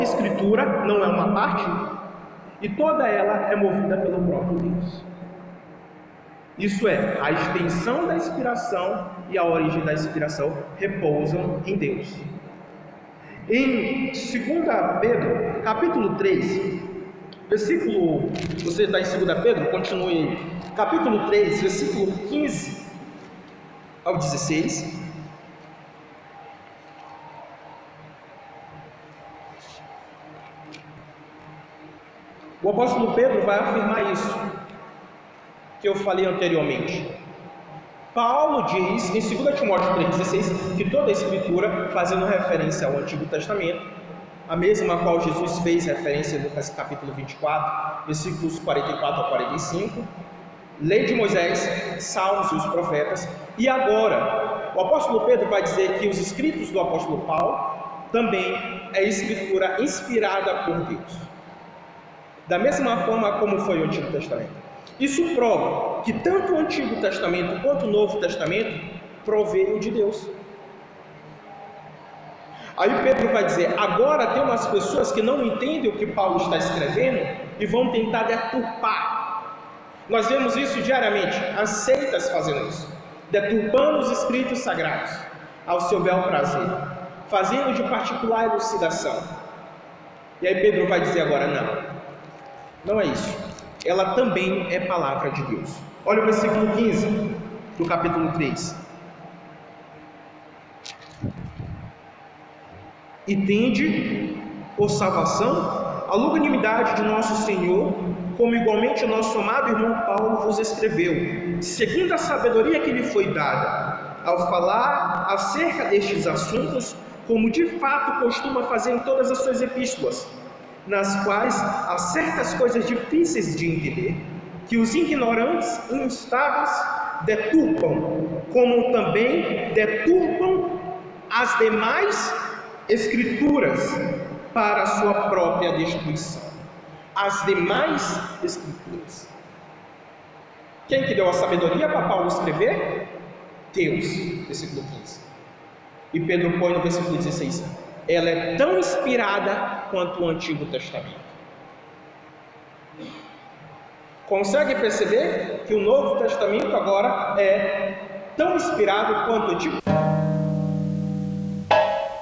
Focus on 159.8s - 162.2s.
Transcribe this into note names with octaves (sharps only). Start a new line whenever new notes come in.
G2 D#3
C#5 D#5 E5 G#5 A5 B5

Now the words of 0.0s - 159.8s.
Escritura, não é uma parte, e toda ela é movida pelo próprio Deus. Isso é, a extensão da inspiração e a origem da inspiração repousam em Deus. Em 2 Pedro, capítulo 3, versículo, você está em 2 Pedro, continue, capítulo 3, versículo 15 ao 16. O apóstolo Pedro vai afirmar isso que eu falei anteriormente. Paulo diz em 2 Timóteo 3,16 que toda a escritura, fazendo referência ao Antigo Testamento, a mesma a qual Jesus fez referência em Lucas capítulo 24, versículos 44 a 45, lei de Moisés, salmos e os profetas, e agora o apóstolo Pedro vai dizer que os escritos do apóstolo Paulo também é escritura inspirada por Deus. Da mesma forma como foi o Antigo Testamento. Isso prova que tanto o Antigo Testamento quanto o Novo Testamento proveio de Deus. Aí Pedro vai dizer: agora tem umas pessoas que não entendem o que Paulo está escrevendo e vão tentar deturpar. Nós vemos isso diariamente, as seitas fazendo isso, deturpando os escritos sagrados ao seu bel prazer, fazendo de particular elucidação. E aí Pedro vai dizer agora: não, não é isso ela também é palavra de Deus. Olha o versículo 15 do capítulo 3. E tende por salvação a longanimidade de nosso Senhor, como igualmente o nosso amado irmão Paulo vos escreveu, segundo a sabedoria que lhe foi dada, ao falar acerca destes assuntos, como de fato costuma fazer em todas as suas epístolas nas quais há certas coisas difíceis de entender, que os ignorantes e instáveis deturpam, como também deturpam as demais escrituras para sua própria destruição. As demais escrituras. Quem que deu a sabedoria para Paulo escrever? Deus, versículo 15. E Pedro põe no versículo 16: ela é tão inspirada quanto o Antigo Testamento. Consegue perceber que o Novo Testamento agora é tão inspirado quanto o Antigo